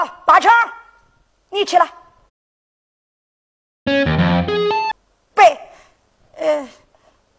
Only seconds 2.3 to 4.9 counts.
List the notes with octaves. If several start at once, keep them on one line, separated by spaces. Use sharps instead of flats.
C#4
D#2
F2
G#4
A5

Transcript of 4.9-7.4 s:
背。哎，